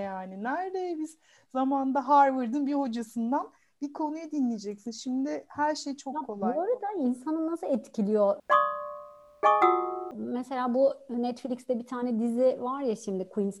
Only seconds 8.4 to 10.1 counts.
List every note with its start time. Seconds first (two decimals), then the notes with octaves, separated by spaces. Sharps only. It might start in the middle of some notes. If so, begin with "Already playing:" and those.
8.50 D5 F5 C6 C#6 D#6
9.43 G#4 D#5 G#5 C#6 D#6
9.61 F4 F#4 F#5 D#6 E6